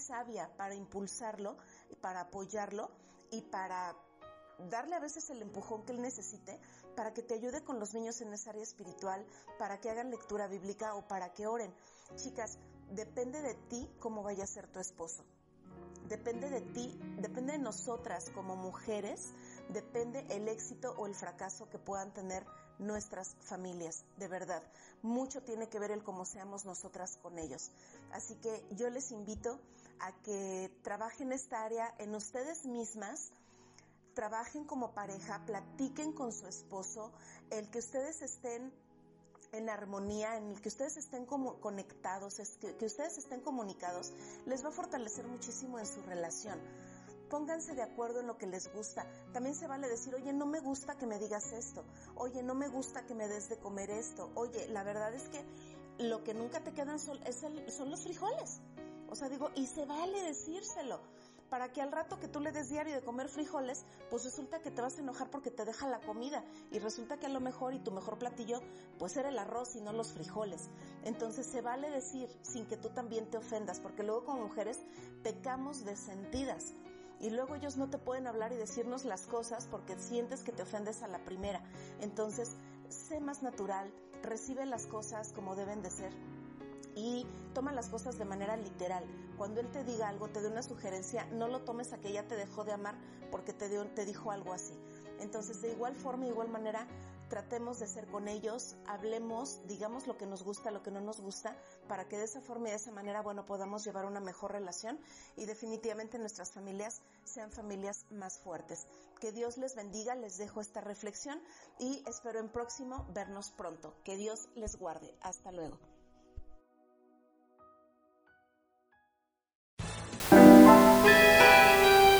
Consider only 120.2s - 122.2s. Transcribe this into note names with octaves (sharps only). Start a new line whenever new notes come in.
G3 B3 D#4 F4 G5
E5 A5 C6
G#4 E5 G#5 A6
G4 B4
G5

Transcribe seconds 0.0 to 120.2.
sabia para impulsarlo, para apoyarlo y para darle a veces el empujón que él necesite para que te ayude con los niños en esa área espiritual, para que hagan lectura bíblica o para que oren. Chicas, depende de ti cómo vaya a ser tu esposo. Depende de ti, depende de nosotras como mujeres, depende el éxito o el fracaso que puedan tener nuestras familias, de verdad. Mucho tiene que ver el cómo seamos nosotras con ellos. Así que yo les invito a que trabajen esta área en ustedes mismas, trabajen como pareja, platiquen con su esposo, el que ustedes estén en armonía, en el que ustedes estén como conectados, que, que ustedes estén comunicados, les va a fortalecer muchísimo en su relación. Pónganse de acuerdo en lo que les gusta. También se vale decir, oye, no me gusta que me digas esto. Oye, no me gusta que me des de comer esto. Oye, la verdad es que lo que nunca te quedan son, es son los frijoles. O sea, digo, y se vale decírselo para que al rato que tú le des diario de comer frijoles, pues resulta que te vas a enojar porque te deja la comida y resulta que a lo mejor y tu mejor platillo pues era el arroz y no los frijoles. Entonces se vale decir sin que tú también te ofendas, porque luego como mujeres pecamos de sentidas y luego ellos no te pueden hablar y decirnos las cosas porque sientes que te ofendes a la primera. Entonces, sé más natural, recibe las cosas como deben de ser y toma las cosas de manera literal. Cuando él te diga algo, te dé una sugerencia, no lo tomes a que ella te dejó de amar porque te, te dijo algo así. Entonces, de igual forma, de igual manera, tratemos de ser con ellos, hablemos, digamos lo que nos gusta, lo que no nos gusta, para que de esa forma y de esa manera, bueno, podamos llevar una mejor relación y definitivamente nuestras familias sean familias más fuertes. Que Dios les bendiga, les dejo esta reflexión y espero en próximo vernos pronto. Que Dios les guarde. Hasta luego.